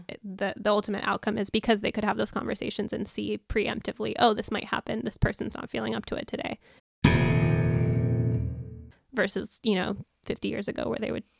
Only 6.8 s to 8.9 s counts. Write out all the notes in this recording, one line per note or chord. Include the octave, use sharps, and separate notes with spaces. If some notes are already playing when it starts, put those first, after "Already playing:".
D#1 F2 C3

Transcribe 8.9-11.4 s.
versus you know 50 years ago where they would